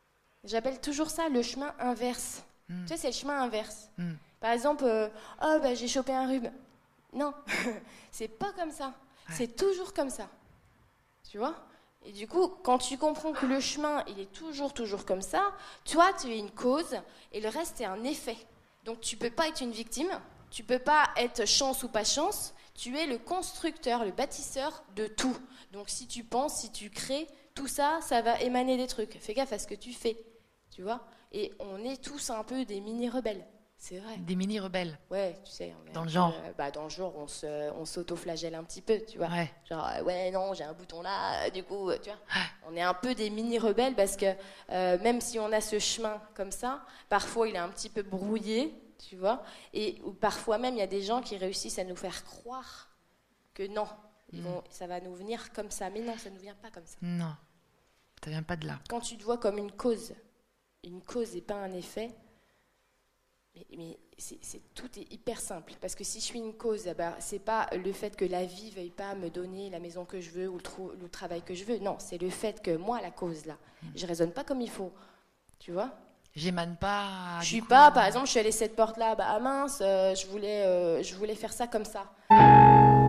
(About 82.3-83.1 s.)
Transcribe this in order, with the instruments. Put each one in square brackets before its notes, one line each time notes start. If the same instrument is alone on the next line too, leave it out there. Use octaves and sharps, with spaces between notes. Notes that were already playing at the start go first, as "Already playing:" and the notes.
Already playing: [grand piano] G#3 A5
C2 G#5